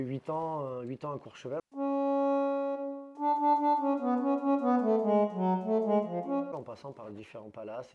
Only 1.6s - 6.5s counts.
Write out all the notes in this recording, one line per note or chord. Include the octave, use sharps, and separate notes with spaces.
C#4
D4
D4
D4
C#4
B3
C#4
C#4
B3
A3
G#3
F#3
A3
G#3
F3
C#4